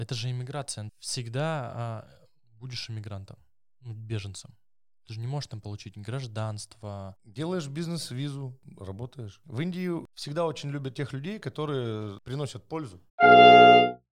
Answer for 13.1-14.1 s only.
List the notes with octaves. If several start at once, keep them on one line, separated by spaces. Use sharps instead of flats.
B1 G#4 F5